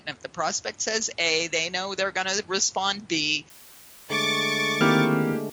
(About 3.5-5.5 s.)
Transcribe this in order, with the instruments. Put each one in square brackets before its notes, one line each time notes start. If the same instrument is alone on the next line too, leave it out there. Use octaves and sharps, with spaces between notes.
[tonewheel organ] D3 G#3 A3 [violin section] C#6 D6 A6
[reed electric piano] D#3 C4 F6 [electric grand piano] A#3 E4 G4